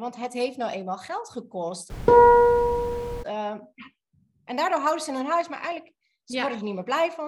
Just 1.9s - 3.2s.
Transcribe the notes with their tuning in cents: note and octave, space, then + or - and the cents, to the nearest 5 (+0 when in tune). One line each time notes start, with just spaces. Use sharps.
A#4 +45